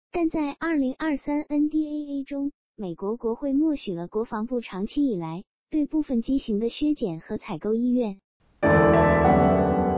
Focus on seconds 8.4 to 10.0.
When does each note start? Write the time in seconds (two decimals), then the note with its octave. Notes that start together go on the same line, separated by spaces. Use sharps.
8.63 E1 D2 D3 A3 E4 D5
8.93 E5
9.24 F#2 D3 G3 B3 F#5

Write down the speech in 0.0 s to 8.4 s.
但在二零二三 NDAA 中，美国国会默许了国防部长期以来对部分机型的削减和采购意愿。